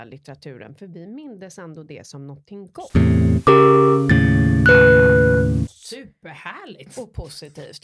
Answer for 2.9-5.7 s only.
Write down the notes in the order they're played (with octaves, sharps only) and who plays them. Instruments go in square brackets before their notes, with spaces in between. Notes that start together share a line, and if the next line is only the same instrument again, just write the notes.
[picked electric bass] E2 A2 C3
[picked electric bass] C#3 [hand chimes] G4 A#4 D6
[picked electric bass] D#2 A2 C#3 [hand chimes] A6
[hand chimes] B4 F#6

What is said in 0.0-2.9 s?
litteraturen, för vi mindes ändå det som någonting gott.